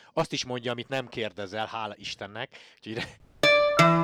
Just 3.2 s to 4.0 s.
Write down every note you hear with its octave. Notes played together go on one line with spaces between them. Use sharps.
D5
E3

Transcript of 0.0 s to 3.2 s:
azt is mondja, amit nem kérdezel, hála Istennek. Úgyhogy